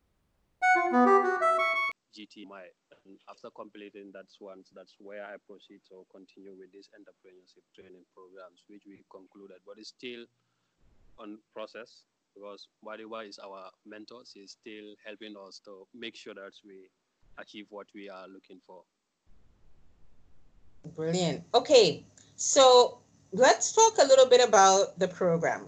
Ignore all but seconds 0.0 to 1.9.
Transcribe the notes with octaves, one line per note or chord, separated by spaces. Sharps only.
F#5
F4
B3
G4
F#4
E5
C#6
C#6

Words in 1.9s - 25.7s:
GTMI. And after completing that one, that's where I proceed to continue with these entrepreneurship training programs, which we concluded, but it's still on process because Wadiwa is our mentor. She's still helping us to make sure that we achieve what we are looking for. Brilliant. Okay, so let's talk a little bit about the program.